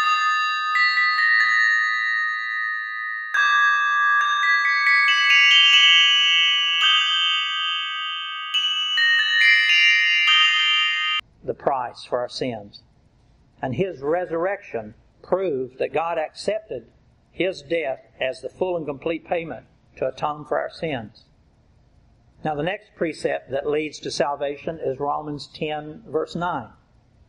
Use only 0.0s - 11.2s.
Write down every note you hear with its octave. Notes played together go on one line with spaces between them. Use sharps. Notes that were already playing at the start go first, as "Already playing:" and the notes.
Already playing: D#6 G6 A6
B6
B6
A#6
A6
D6 G6 G#6
G#6
B6
B6 C#7
B6 C#7
E7 F#7
D#7 F7
F7 G7
E7 F#7
D#6 G6 F7 G7
E7 F#7
A#6
A6
C7 D7
D#7 F7
D#6 G6 F7 G7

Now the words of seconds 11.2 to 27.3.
the price for our sins. And His resurrection proved that God accepted His death as the full and complete payment to atone for our sins. Now the next precept that leads to salvation is Romans 10 verse 9.